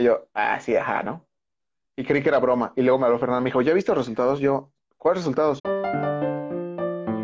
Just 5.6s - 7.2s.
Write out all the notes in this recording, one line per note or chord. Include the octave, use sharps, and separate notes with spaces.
G3 D5
F5
D3
D5
D4 C5
F3
F3 D5
A2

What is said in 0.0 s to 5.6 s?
Y yo, ah, sí, ajá, ¿no? Y creí que era broma. Y luego me habló Fernando, me dijo, ¿ya viste los resultados? Yo, ¿cuáles resultados?